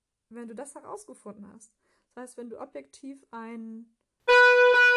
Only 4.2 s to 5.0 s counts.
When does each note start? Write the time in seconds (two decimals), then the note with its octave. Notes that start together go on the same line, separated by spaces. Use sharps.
4.29 B4
4.74 B4